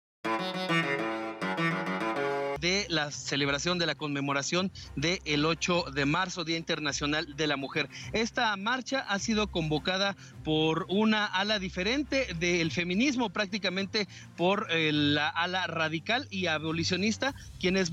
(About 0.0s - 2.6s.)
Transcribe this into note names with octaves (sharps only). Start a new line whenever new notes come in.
A2
F#3
F#3
E3
C#3
A2
F#2
E3
F#2
F#2
A2
C#3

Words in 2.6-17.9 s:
de la celebración de la conmemoración del 8 de marzo, Día Internacional de la Mujer. Esta marcha ha sido convocada por una ala diferente referente del feminismo prácticamente por eh, la ala radical y abolicionista, quienes